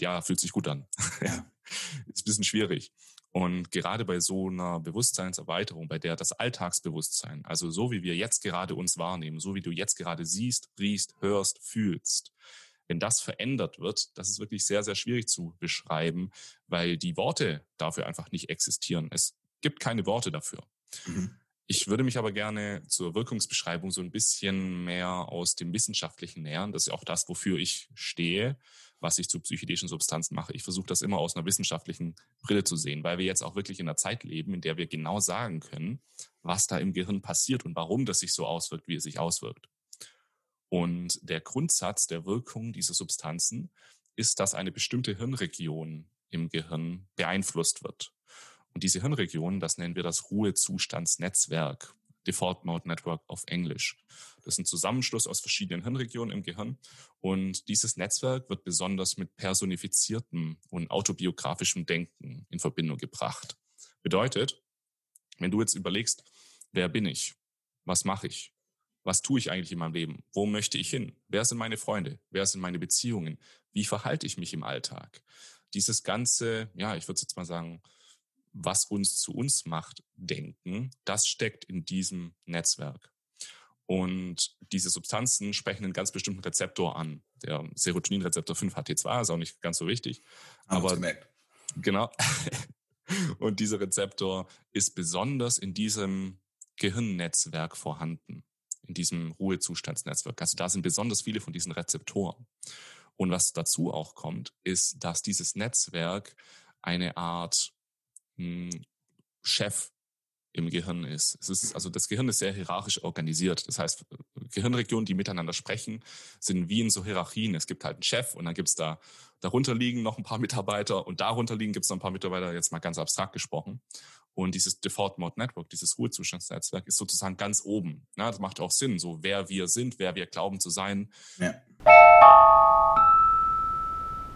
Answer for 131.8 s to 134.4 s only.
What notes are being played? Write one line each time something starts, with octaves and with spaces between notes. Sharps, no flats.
D#5 F5 A5 E6 C#7 E7
E5 G#5 A5 C#6 D#6
E6